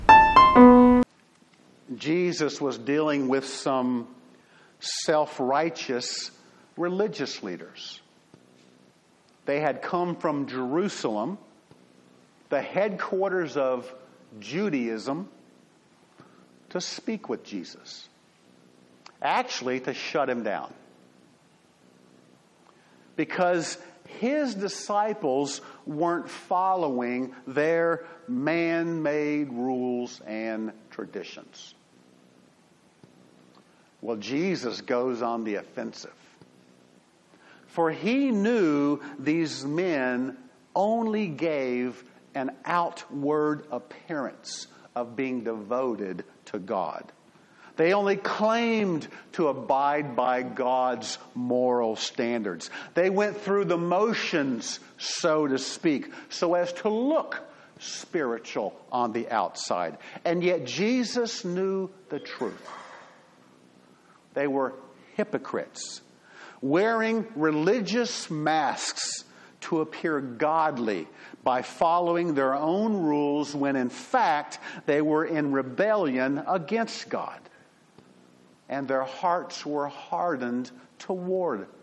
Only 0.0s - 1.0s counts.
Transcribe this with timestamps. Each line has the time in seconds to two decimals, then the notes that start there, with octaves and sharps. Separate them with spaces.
0.09 A5
0.36 C6
0.56 B3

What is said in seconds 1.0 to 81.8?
Jesus was dealing with some self righteous religious leaders. They had come from Jerusalem, the headquarters of Judaism, to speak with Jesus. Actually, to shut him down. Because his disciples weren't following their man made rules and traditions. Well, Jesus goes on the offensive. For he knew these men only gave an outward appearance of being devoted to God. They only claimed to abide by God's moral standards. They went through the motions, so to speak, so as to look spiritual on the outside. And yet Jesus knew the truth. They were hypocrites, wearing religious masks to appear godly by following their own rules when in fact they were in rebellion against God. And their hearts were hardened toward